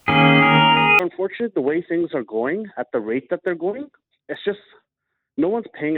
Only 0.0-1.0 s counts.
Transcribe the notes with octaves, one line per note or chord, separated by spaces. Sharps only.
D#3 A#3 C#4 G#4
A#4
G#4